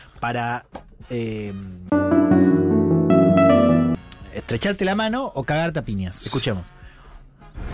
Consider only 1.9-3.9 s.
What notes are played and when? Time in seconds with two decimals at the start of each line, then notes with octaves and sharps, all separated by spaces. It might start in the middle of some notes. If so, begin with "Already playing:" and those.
1.92 F#2 D4
2.11 F#2 E4
2.31 F#2 F#4
2.51 E3
2.71 A3
2.91 E3
3.10 F#2 E5
3.30 F#2
3.37 E5
3.50 B3 D5
3.69 E3